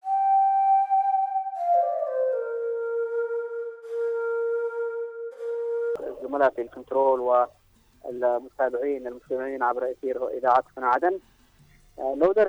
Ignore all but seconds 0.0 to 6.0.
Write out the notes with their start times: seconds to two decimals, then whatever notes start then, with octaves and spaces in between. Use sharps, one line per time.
0.04 G5
1.56 F5
1.74 C5
1.81 D5
1.93 E5
2.00 D5
2.07 C5
2.33 A#4
3.84 A#4
5.32 C5
5.37 A#4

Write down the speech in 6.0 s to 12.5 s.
الزملاء في الكنترول والمتابعين المستمعين عبر إثير هنا عدن. لودر